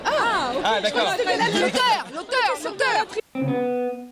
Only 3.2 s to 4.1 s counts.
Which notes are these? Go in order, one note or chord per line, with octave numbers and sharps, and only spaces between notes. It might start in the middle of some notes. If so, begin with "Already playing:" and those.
C4
C#3
B3